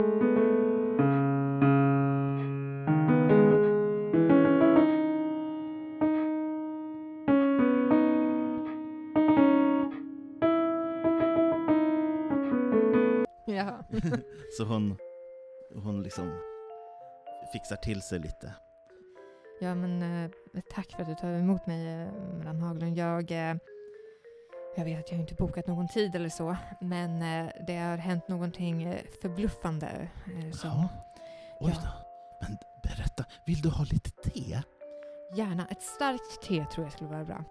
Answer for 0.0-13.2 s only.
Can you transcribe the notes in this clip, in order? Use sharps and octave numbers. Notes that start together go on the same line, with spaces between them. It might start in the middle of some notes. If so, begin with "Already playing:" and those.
Already playing: G#3 A3
B3
A3
C#3
C#3
D#3
B3
G#3
G#3
E3
C#4
C#4
E4
D#4
D#4
C#4
B3
D#4
D#4
D#4
C#4
E4
E4
E4
E4
E4
D#4
C#4
B3
A3
B3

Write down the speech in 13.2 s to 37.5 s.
Jaha. Så hon, hon liksom fixar till sig lite. Ja, men eh, tack för att du tar emot mig, eh, Madame Haglund. Jag, jag vet att jag inte bokat någon tid eller så, men det har hänt någonting förbluffande. Som Ja. Oj Ja. då. Men berätta, vill du ha lite te? Gärna ett starkt te tror jag skulle vara bra.